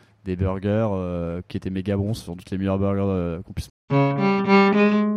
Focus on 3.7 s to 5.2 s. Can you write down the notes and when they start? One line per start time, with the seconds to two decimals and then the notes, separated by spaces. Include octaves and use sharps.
3.91 C#3
4.19 G3
4.47 G3
4.75 G#3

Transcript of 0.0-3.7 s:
des burgers euh, qui étaient méga bons, ce sont toutes les meilleurs burgers qu'on puisse